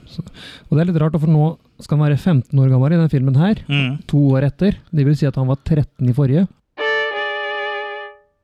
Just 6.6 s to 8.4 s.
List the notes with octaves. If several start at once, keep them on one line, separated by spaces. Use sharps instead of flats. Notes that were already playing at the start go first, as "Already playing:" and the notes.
A4 D5
G#4 D5